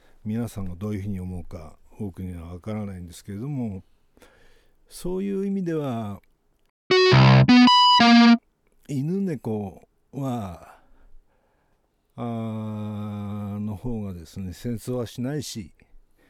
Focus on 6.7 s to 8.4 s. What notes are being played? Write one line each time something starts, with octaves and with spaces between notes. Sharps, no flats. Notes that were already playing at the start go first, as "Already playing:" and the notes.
F#4
C2
B3
B5
A#3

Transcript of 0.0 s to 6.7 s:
皆さんがどういうふうに思うか僕には分からないんですけれどもそういう意味では